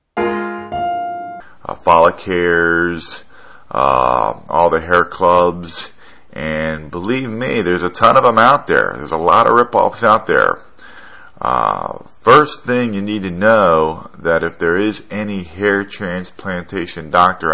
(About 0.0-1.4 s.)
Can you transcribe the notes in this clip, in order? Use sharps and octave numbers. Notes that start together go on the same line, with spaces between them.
G#3 F4 A#4 F5
F5